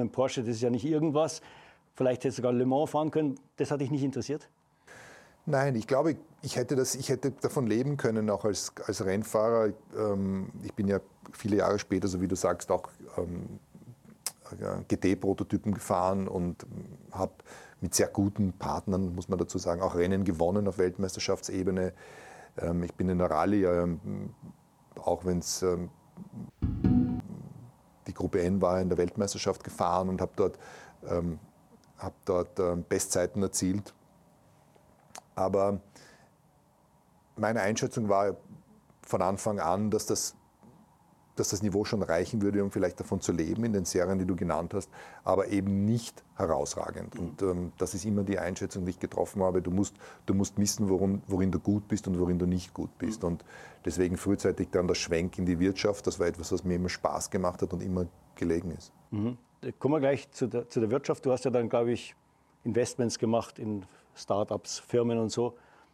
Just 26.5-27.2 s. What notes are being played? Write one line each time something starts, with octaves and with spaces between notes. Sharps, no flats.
C#4
B3